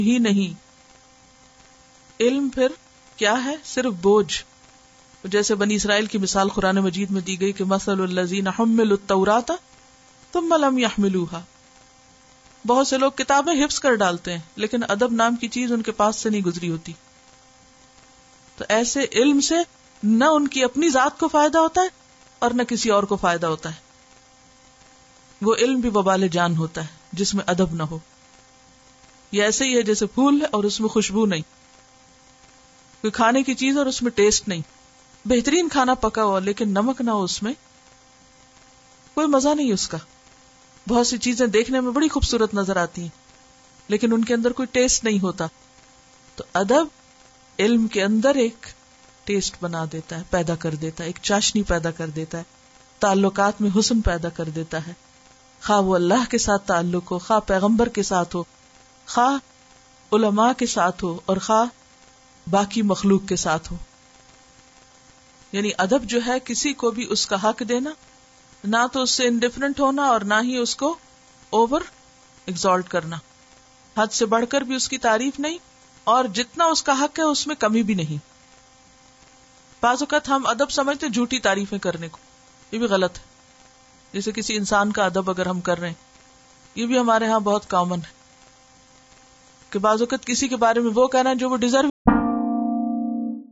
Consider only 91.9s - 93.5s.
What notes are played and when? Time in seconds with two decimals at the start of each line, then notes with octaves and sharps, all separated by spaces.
92.07 A#3 C4 D4